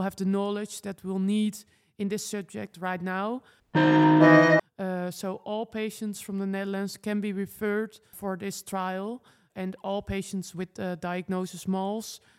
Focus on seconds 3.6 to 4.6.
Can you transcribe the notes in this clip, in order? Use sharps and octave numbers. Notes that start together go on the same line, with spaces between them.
D#3 D#4 C5 A#5
E3 D#5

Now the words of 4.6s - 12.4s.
Uh, so all patients from the Netherlands can be referred for this trial, and all patients with uh, diagnosis MALS